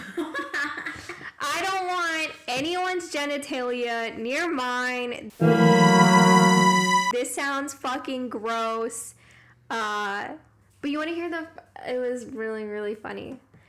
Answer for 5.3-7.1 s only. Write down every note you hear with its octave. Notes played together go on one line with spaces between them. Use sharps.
E3 F#3 A3 A#3 B5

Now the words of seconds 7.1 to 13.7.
This sounds fucking gross. Uh, but you want to hear the? It was really really funny.